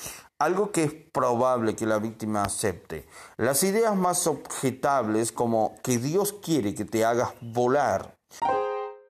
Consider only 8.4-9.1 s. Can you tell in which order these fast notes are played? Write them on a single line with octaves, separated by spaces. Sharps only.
A#5 G5 C5 G#4